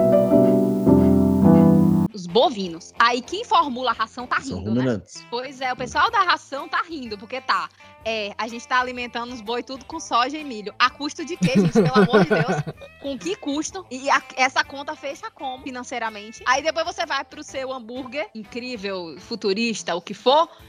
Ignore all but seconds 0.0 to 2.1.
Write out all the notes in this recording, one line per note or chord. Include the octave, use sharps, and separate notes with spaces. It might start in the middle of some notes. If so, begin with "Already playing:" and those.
Already playing: C2 B2 B3 E5
D5
C2 B2 G3 B3 D4 E5
F2 C3 G3 D4
G2 E3 B3